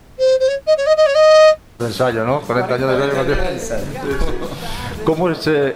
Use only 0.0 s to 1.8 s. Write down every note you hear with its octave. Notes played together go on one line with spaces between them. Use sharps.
C5
C5
C#5
D#5
C#5
D#5
D#5
C#5
D#5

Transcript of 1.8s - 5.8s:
de ensayo, ¿no? 40 años de ensayo. ¿Cómo es eh,